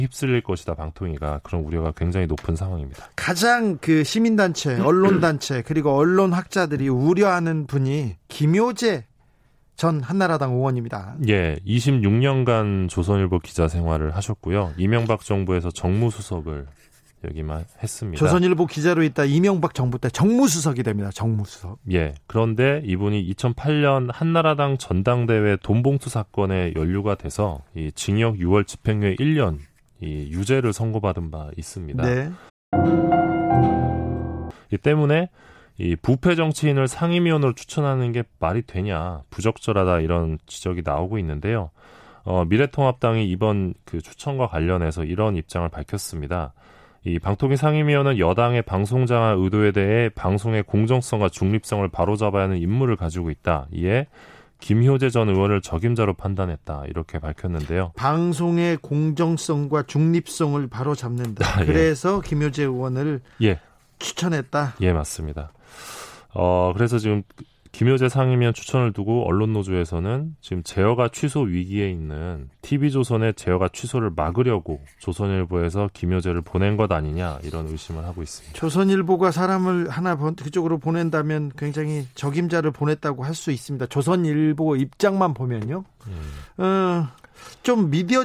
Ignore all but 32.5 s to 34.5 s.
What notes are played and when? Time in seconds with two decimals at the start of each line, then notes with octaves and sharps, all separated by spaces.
32.73 G1 F2 E3 F5
33.12 F5
33.50 E1 E2 B2 G3 G5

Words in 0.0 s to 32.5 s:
휩쓸릴 것이다 방통위가 그런 우려가 굉장히 높은 상황입니다. 가장 그 시민단체, 언론단체 그리고 언론학자들이 우려하는 분이 김효재 전 한나라당 의원입니다. 예, 26년간 조선일보 기자 생활을 하셨고요. 이명박 정부에서 정무수석을 여기만 했습니다. 조선일보 기자로 있다 이명박 정부 때 정무수석이 됩니다. 정무수석. 예. 그런데 이분이 2008년 한나라당 전당대회 돈봉투 사건에 연루가 돼서 이 징역 6월 집행유예 1년 이 유죄를 선고받은 바 있습니다. 네.